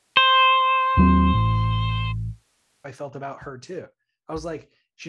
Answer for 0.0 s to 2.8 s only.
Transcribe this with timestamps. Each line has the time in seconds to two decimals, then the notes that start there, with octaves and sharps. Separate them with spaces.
0.17 C5
0.97 D#2 F#3 C4
1.34 A1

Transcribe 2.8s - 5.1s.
i felt about her too. I was like she